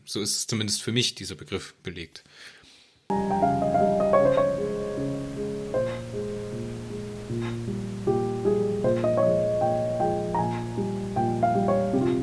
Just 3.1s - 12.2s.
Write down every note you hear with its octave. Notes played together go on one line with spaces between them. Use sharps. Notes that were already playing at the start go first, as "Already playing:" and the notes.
Already playing: C#3 G3 G#5 A#5
G5
C#3 F5
D#5
F5
G3 D#5
D#5
C#5
C#3
C5
C#5
G#3
C#3
G#3
A#2 C5
G#3
A#2
G#3
A#2
G3
A#2 G4
G3 G#4
A#2 C5
D#5
C#5
F3 G#3 D#5
A#2 G5
F3 G#3 G5
A#5
A#2 G#5
G3
A#2 G5
F5
G3
C#5
C3 G4
F4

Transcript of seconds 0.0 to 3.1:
So ist es zumindest für mich dieser Begriff belegt.